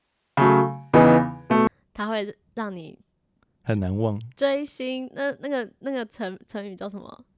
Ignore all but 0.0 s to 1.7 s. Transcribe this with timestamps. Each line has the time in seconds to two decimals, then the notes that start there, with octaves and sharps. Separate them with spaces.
0.37 C#3 F#3 A3
0.93 E2 C#3 E3 B3 D#4
1.50 B2 A3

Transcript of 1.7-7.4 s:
他会让你很难忘追星。那那个那个成成语叫什么？